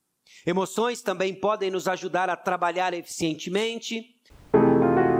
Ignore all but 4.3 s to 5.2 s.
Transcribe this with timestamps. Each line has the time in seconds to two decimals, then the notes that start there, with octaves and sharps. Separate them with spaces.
4.54 F2 C3 E3 A3 G#4
4.82 F4
4.97 F#4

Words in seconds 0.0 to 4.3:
Emoções também podem nos ajudar a trabalhar eficientemente,